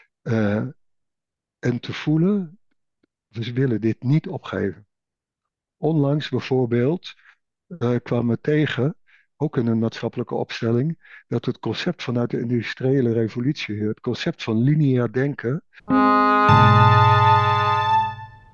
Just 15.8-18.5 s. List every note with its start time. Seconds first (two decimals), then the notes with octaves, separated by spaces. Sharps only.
15.90 G#3 C4
16.49 G#2 B2 A5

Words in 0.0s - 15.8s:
uh, en te voelen, we willen dit niet opgeven. Onlangs bijvoorbeeld uh, kwamen we tegen, ook in een maatschappelijke opstelling, dat het concept vanuit de industriële revolutie, het concept van lineair denken,